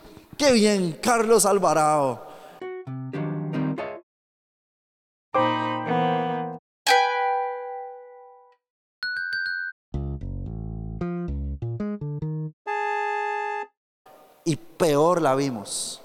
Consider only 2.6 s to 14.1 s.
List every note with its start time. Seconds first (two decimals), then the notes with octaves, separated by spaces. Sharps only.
2.62 F#4
2.87 C3
3.13 D#3 F3 F#3 D4 G4
3.53 D#3 F3 G3 C4 D#4 A#4
3.78 F4 G#4 C#5 D#5 E5 A5
5.34 A#2 D#4 C5 G5 B5 D6
5.84 E3 A#3 B3
6.87 B4 G5 G#5
9.03 F#6
9.17 G6
9.33 G6
9.46 F#6
9.94 C#2
10.21 F#1
10.46 A1
11.01 F3
11.28 C#2
11.62 A#2
11.80 G#3
12.01 D3
12.22 D#3
12.67 G#4 A5